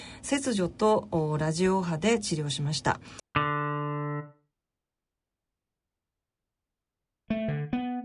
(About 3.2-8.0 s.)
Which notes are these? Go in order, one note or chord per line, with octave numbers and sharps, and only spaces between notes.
D3
A3
D3
B3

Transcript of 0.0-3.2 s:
切除とラジオ波で治療しました。